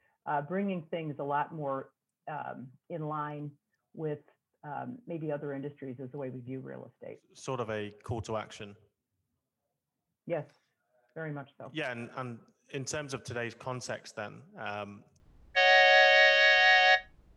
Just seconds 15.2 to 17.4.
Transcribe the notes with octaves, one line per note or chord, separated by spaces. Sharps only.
C#5 D#5 F#5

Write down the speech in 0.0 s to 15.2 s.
uh, bringing things a lot more um, in line with um, maybe other industries is the way we view real estate. Sort of a call to action. Yes, very much so. Yeah, and, and in terms of today's context, then um,